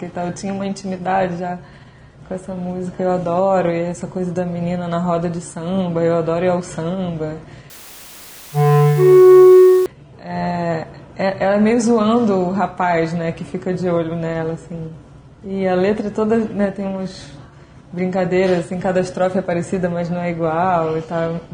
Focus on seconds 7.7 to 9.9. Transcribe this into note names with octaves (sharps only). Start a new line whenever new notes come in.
D3
F#4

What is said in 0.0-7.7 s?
que tal. Eu tinha uma intimidade já com essa música, eu adoro. E essa coisa da menina na roda de samba, eu adoro ir ao samba.